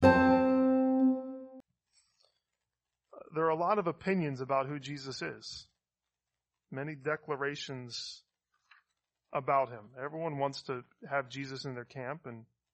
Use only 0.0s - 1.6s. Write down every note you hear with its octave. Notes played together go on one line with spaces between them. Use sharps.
C4 C5 A5